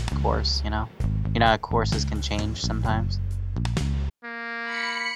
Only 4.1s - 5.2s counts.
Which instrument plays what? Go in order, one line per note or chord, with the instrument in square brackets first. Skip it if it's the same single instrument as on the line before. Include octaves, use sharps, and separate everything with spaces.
[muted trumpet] A#3
[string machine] B5 C#7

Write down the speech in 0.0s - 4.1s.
course, you know? You know how courses can change sometimes.